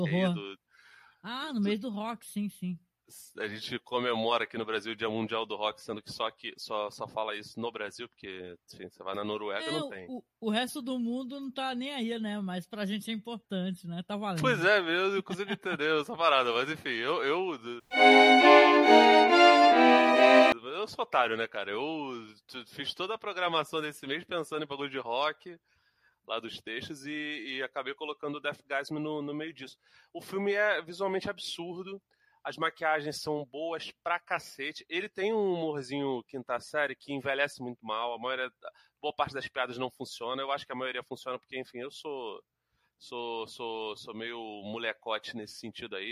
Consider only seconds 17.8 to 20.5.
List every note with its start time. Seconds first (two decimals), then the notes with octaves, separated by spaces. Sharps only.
17.95 C4 D#4 G#4 F#5
18.40 D4 F4 G#4
18.84 A#3 D#4 G#4 F#5
19.29 D4 F4 A4 F5
19.73 B3 E4 G4 D#5
20.18 C4 E4 G4